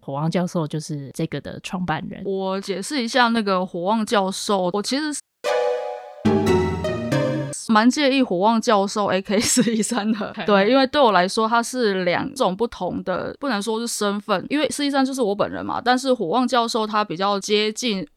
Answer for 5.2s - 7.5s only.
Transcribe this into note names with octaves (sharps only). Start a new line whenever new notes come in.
B4 C5 D5 D#5 F#5 G#5
G#2 D#3 A3 G4 G#5
F2 F#4 A#5 E6 B6
A#2 D#5
C#3 D#4 C5 D5 G#6